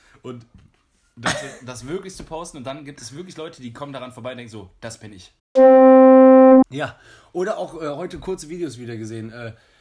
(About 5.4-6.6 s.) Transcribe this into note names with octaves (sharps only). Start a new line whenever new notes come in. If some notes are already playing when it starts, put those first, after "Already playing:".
C4